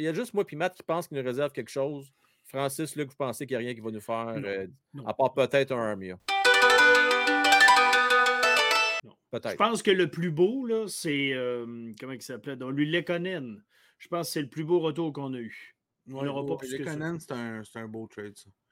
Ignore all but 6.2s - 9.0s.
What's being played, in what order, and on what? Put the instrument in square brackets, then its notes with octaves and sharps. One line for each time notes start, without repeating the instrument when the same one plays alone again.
[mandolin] G4
G4 B4
D5
B3 B4
A4
D4 B4
B3
G4
D4
G4 D5
G5
G4 A5
B5
B3 G5
B3
B3
B3
A4 E5
A4 D5
A4 E5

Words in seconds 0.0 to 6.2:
Il y a juste moi et Matt qui pense qu'il nous réserve quelque chose. Francis, Luc, vous pensez qu'il n'y a rien qui va nous faire, Non, euh, non. à part peut-être un Armia.